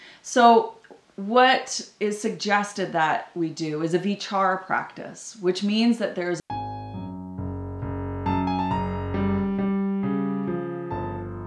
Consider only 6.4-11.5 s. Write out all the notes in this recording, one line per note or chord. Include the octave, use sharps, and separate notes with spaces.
G#1 G#5
F#2
F#1
F#1
F#2 A5
G#5
A5
F#1 A#5
G3
G3
C#3
F3
G1 A5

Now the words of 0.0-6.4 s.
So what is suggested that we do is a vichara practice, which means that there is